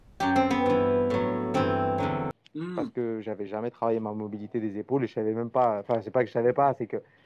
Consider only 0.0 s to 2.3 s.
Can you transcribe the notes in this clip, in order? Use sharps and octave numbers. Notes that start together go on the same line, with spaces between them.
F#2 F#3 G4
C4
B3
G2 E3
A2 F#3
G2 E3 C4
E2 D3 F#3